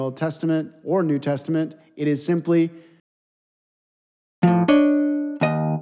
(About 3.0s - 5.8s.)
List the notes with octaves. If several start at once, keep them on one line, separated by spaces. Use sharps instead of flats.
A2 F3
D4 C#5 D#5
D#2 D#5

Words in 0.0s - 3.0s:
Old Testament or New Testament. It is simply